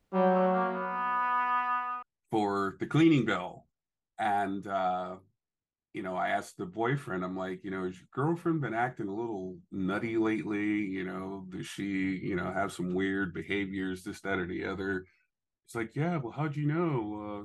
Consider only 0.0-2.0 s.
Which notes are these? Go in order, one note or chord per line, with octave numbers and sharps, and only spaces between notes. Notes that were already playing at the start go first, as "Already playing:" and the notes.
F#3 G3
A3
A#3
B3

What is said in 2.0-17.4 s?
for the cleaning bill and uh, you know i asked the boyfriend i'm like you know has your girlfriend been acting a little nutty lately you know does she you know have some weird behaviors this that or the other It's like, yeah, well, how'd you know?